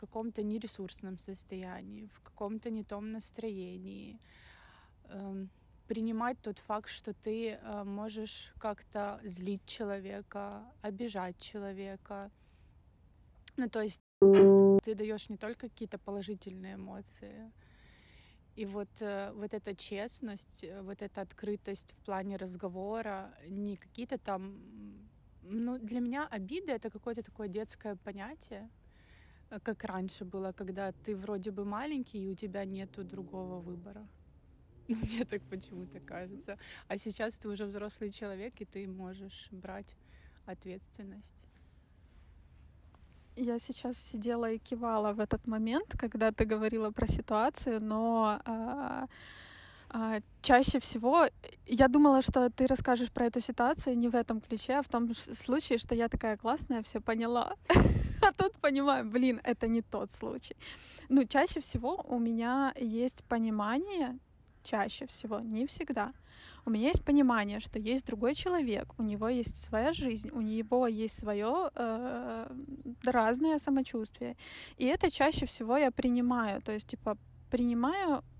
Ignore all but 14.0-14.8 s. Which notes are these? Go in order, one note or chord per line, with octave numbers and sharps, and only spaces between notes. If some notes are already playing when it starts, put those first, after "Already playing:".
G3
G3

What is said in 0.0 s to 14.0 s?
каком-то нересурсном состоянии, в каком-то не том настроении. Эм, принимать тот факт, что ты э, можешь как-то злить человека, обижать человека. Ну, то есть